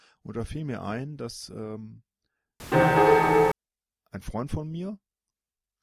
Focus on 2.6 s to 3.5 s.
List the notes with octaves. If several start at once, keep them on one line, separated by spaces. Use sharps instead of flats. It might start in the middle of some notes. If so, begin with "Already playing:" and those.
E2 C3 D#3 C5
G#4
A4